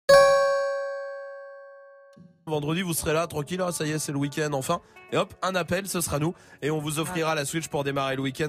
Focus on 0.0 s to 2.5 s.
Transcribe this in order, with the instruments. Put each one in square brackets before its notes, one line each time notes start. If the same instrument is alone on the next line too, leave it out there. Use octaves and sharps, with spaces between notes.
[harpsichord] C#5 G5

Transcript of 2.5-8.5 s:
vendredi vous serez là tranquille ah, ça y est c'est le week-end enfin. Et hop un appel ce sera nous. Et on vous offrira la Switch pour démarrer le week-end.